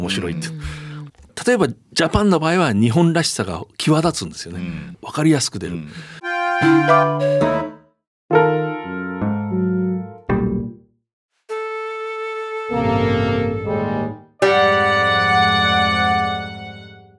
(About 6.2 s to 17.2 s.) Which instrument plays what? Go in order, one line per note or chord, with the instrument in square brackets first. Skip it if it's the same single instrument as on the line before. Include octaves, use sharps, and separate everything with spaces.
[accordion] F4 G5
[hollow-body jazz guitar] D3 [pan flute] E4
[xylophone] B4 E5 D6 [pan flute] B5
[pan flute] C#5
[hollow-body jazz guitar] D#2 A3 D#4 [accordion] E4
[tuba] D#3 [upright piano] F4 A4 A#4
[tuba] F#2
[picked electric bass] G#2
[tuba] F#3
[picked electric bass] D#1 B1 G3 [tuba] A#2
[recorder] A4
[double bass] A1 G2 [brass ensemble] C3 A#3
[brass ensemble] D#2 G3 G#3 [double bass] A2
[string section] F2 G#2 F#5 [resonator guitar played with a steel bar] G3 [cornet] D5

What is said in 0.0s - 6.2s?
面白いって、例えばジャパンの場合は日本らしさが際立つんですよね、分かりやすく出る、